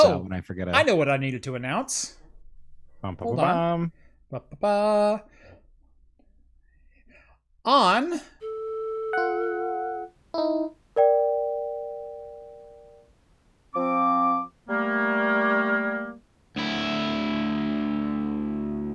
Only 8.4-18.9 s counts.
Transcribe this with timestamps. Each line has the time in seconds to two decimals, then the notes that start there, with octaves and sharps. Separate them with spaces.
8.41 A4
9.13 F4 F#5
10.34 D#4 E4
10.96 A#4 D5 G5
13.75 F3 C4 D6
14.68 G3 A3 A#3
16.56 D2 E4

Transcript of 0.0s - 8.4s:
Oh, out when I forget. a- I know what I needed to announce. Bum, bum, hold bum, on. bum. Ba-ba-ba. On